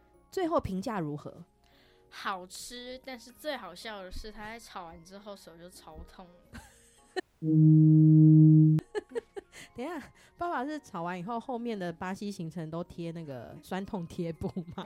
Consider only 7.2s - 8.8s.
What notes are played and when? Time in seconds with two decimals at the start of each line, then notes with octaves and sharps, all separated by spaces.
7.44 D#3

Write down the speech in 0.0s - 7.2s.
最后评价如何？好吃，但是最好笑的是他在炒完之后手就超痛。